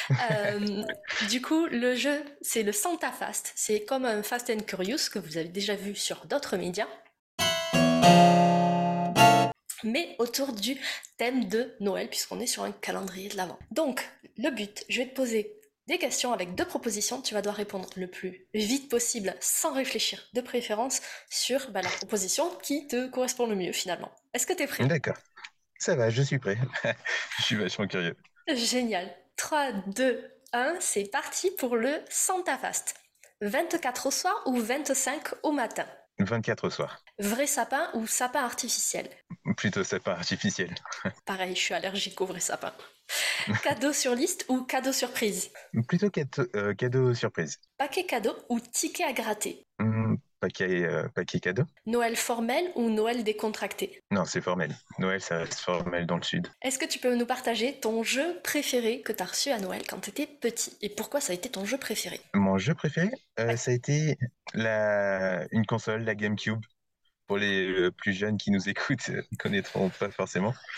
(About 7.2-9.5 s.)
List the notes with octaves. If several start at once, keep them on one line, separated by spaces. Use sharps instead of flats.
E4 F#5 C6
E2 C#5
C#3 F3 D4 D#4
C2 C#4 A4 C#5 F5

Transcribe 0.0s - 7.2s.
Euh, du coup, le jeu, c'est le Santa Fast. C'est comme un Fast and Curious que vous avez déjà vu sur d'autres médias